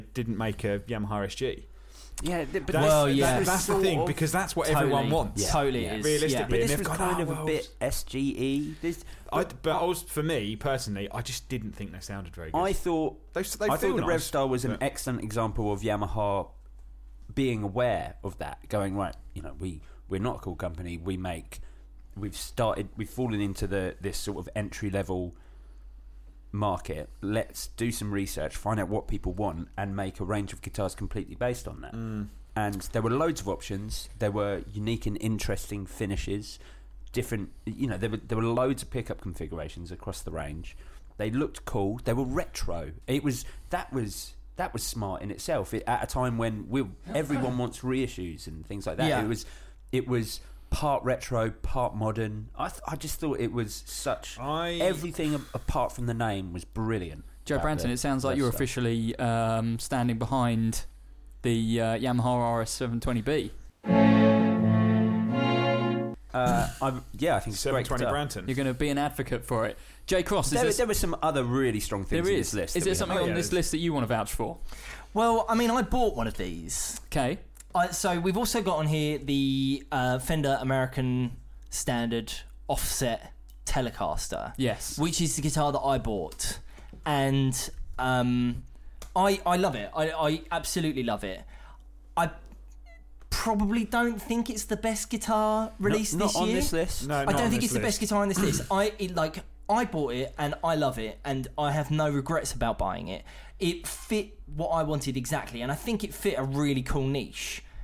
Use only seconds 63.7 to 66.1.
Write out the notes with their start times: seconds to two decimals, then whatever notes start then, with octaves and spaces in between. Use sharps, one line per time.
63.88 A1 A2 F3 A3 C#4
64.57 A2 F3 A3
65.27 B2 A3 C#4 F4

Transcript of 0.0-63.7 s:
didn't make a Yamaha SG. Yeah, th- but That's, Well, yeah. that's the thing because that's what Totally. everyone wants. Yeah. Totally Yeah. is. Realistically, but this they've was gone, kind "Oh, of a bit SGE. This, I, but I was for me personally, I just didn't think they sounded very good. I thought they, they I feel thought the nice, Revstar was an excellent example of Yamaha being aware of that, going right. You know, we we're not a cool company. We make we've started we've fallen into the this sort of entry level market. Let's do some research, find out what people want, and make a range of guitars completely based on that. Mm. And there were loads of options. There were unique and interesting finishes. Different, you know, there were there were loads of pickup configurations across the range. They looked cool. They were retro. It was that was that was smart in itself. It, at a time when we everyone wants reissues and things like that. Yeah. It was it was part retro, part modern. I th- I just thought it was such I- everything a- apart from the name was brilliant. Joe about Branton, it sounds like you're Revstar. officially um, standing behind the uh, Yamaha RS720B.